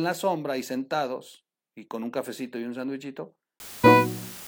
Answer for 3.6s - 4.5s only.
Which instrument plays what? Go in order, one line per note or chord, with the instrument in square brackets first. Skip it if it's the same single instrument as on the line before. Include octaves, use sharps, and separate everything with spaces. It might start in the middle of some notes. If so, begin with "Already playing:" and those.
[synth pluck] A#2 F#3 B3 D#4 F#4 [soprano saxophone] B4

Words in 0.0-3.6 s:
la sombra y sentados, y con un cafecito y un sandwichito,